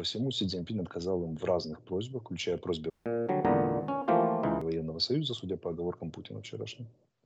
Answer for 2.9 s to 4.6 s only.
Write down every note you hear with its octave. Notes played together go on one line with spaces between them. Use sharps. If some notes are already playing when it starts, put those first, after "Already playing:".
A#2
D3 F#3 G3
G#1 E2 A#2 D3 B3 A#5
C#4
E3 F3 A3 A#3 F4 G4
C#2 E3 D#4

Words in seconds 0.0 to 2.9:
всему, Си Цзиньпин отказал им в разных просьбах, включая просьбе